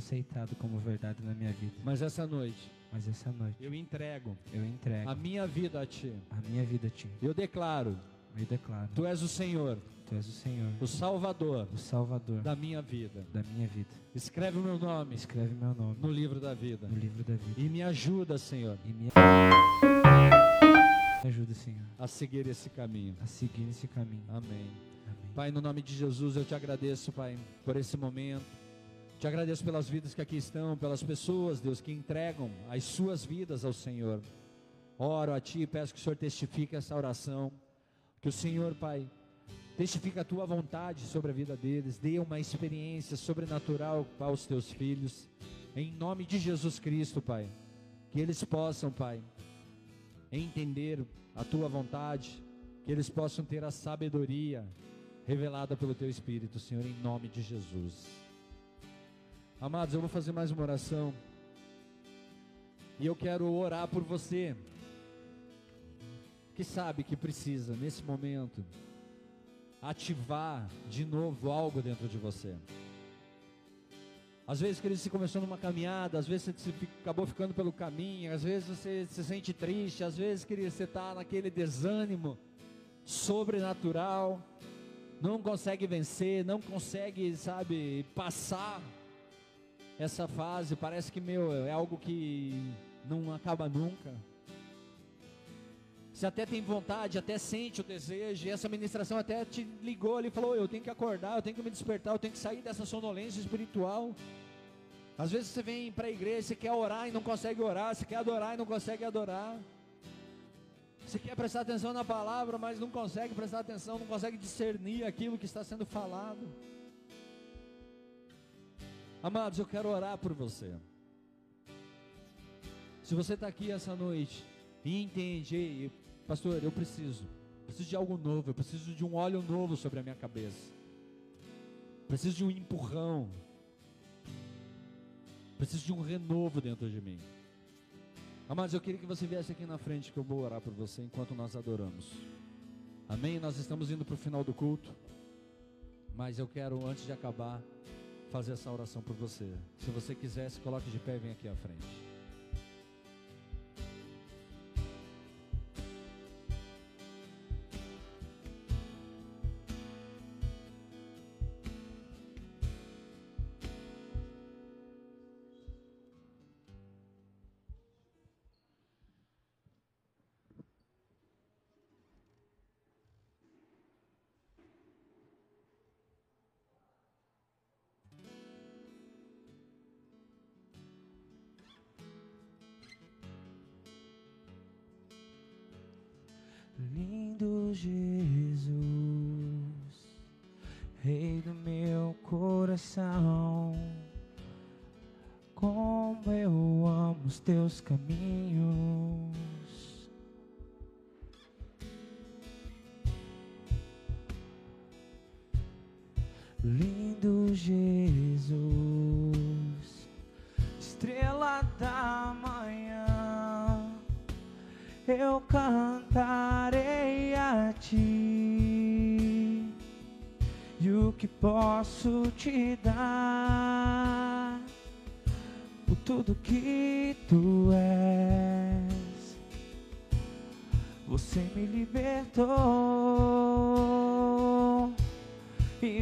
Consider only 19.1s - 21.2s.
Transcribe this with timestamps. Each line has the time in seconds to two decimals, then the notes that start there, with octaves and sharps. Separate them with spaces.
19.16 F#2
19.51 C6
19.82 C#4
20.04 C#2
20.32 E5
20.62 D#4
20.74 G5